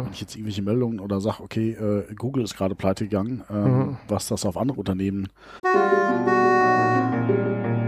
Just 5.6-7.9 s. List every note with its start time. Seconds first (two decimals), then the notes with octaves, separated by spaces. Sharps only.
5.64 F#4
5.74 G3 F4
5.92 G3
6.08 B2
6.27 G3 F#4
6.43 G3
6.60 B1
6.77 A#2
6.95 C4
7.12 A#2
7.29 G3
7.46 G3
7.64 A#2